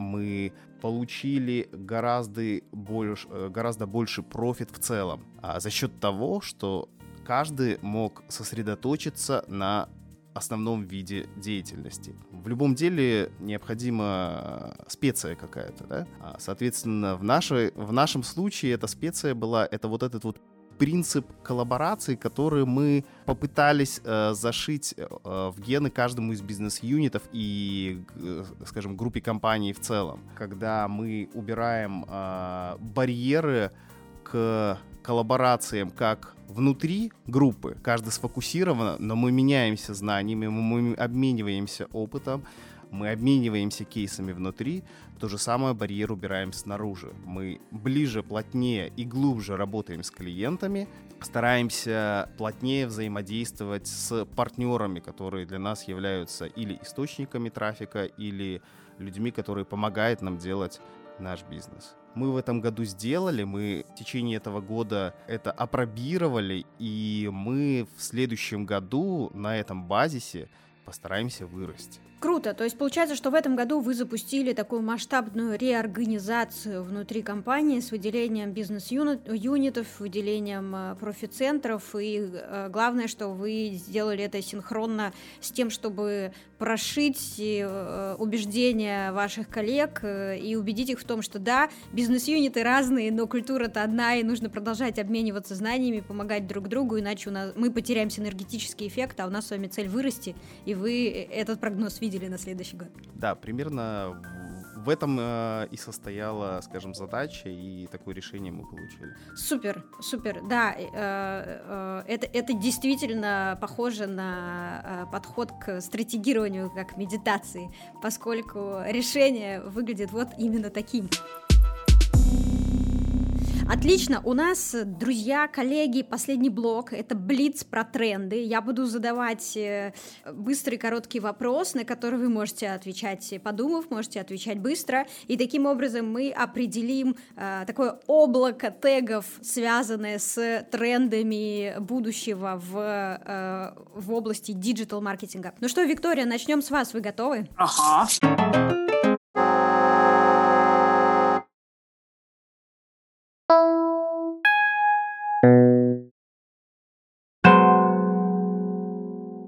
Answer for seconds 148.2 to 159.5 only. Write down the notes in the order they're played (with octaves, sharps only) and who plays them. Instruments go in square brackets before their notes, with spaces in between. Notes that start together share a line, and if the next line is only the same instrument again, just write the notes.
[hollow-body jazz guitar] A2 D3 D#3 C#4
G#2 F#3 A3 E5 A5
E2 B2 C4 D#5
F4
A4 D5
G#3 C4
[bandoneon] G#2 F#3 C4 G#4
[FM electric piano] E4
G#5
B2
[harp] F#3 G#3 B3 C5 G6 E7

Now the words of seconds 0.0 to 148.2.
мы получили гораздо больше, э, гораздо больше профит в целом а за счет того, что каждый мог сосредоточиться на основном виде деятельности. В любом деле необходима специя какая-то, да? А, соответственно, в, нашей, в нашем случае эта специя была, это вот этот вот принцип коллаборации, который мы попытались э, зашить э, в гены каждому из бизнес-юнитов и, э, скажем, группе компаний в целом. Когда мы убираем э, барьеры к коллаборациям как внутри группы, каждый сфокусирован, но мы меняемся знаниями, мы обмениваемся опытом, мы обмениваемся кейсами внутри, то же самое барьер убираем снаружи. Мы ближе, плотнее и глубже работаем с клиентами, стараемся плотнее взаимодействовать с партнерами, которые для нас являются или источниками трафика, или людьми, которые помогают нам делать наш бизнес. Мы в этом году сделали, мы в течение этого года это опробировали, и мы в следующем году на этом базисе постараемся вырасти. Круто. То есть получается, что в этом году вы запустили такую масштабную реорганизацию внутри компании с выделением бизнес-юнитов, выделением э, профицентров. И э, главное, что вы сделали это синхронно с тем, чтобы прошить э, убеждения ваших коллег и убедить их в том, что да, бизнес-юниты разные, но культура-то одна, и нужно продолжать обмениваться знаниями, помогать друг другу, иначе у нас, мы потеряем синергетический эффект, а у нас с вами цель вырасти, и вы этот прогноз видите видели на следующий год. Да, примерно в этом э, и состояла, скажем, задача, и такое решение мы получили. Супер, супер, да, э, э, это, это действительно похоже на э, подход к стратегированию как медитации, поскольку решение выглядит вот именно таким. Отлично, у нас, друзья, коллеги, последний блок– это Блиц про тренды. Я буду задавать э, быстрый короткий вопрос, на который вы можете отвечать, подумав, можете отвечать быстро. И таким образом мы определим э, такое облако тегов, связанное с трендами будущего в, э, в области диджитал-маркетинга. Ну что, Виктория, начнем с вас. Вы готовы? Ага.